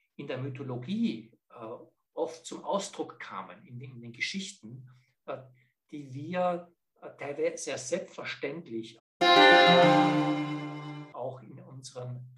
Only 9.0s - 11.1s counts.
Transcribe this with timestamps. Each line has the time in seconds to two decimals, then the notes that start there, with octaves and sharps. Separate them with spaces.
9.21 C4 F4
9.36 D4 G4
9.52 C4 F4
9.66 C3 F3
9.82 D3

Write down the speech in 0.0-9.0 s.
in der Mythologie äh, oft zum Ausdruck kamen, in den, in den Geschichten, äh, die wir äh, teilweise sehr selbstverständlich